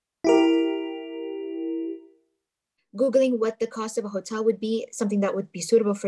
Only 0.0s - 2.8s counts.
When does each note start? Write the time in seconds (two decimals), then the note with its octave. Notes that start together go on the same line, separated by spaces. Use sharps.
0.24 E4 G4 A#4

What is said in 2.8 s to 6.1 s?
Googling what the cost of a hotel would be, something that would be suitable for